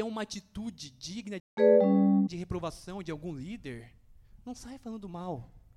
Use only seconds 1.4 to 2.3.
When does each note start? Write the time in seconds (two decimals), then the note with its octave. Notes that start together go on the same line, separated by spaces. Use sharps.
1.57 A3 G#4 B4 D5
1.80 G3 C#4